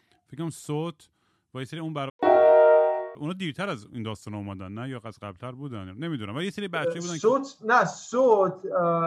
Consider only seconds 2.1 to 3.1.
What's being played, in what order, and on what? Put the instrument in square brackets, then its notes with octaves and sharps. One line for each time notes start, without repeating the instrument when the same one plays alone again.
[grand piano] F#4 E5 G5 [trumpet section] A#4 [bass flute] D#5